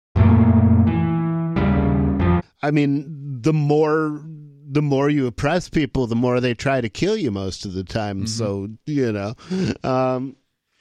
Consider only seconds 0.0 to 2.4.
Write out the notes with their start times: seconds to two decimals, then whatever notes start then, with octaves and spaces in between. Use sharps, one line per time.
0.16 F#2 A#2 A3 A#3
0.87 E3
1.56 D#2 C#3 G3
2.20 F2 F3